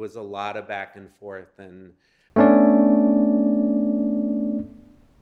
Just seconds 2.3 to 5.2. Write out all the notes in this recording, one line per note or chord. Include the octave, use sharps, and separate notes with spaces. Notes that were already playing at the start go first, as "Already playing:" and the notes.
A3 B3 C#4 D4 D5